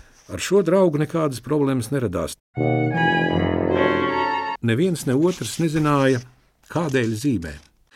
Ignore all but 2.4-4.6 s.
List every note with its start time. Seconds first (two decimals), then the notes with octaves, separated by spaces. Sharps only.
2.57 D#2 B2 F#5
2.94 F1 E3 G#5 B5
3.34 F#2
3.71 C#4 D4 F#4 C5
4.09 A4 A#5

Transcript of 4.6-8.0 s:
Neviens ne otrs nezināja, kādēļ zīmēt.